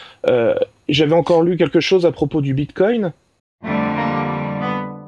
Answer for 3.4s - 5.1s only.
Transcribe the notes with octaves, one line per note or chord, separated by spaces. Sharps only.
F2 D3 G3 A3
A#3
B3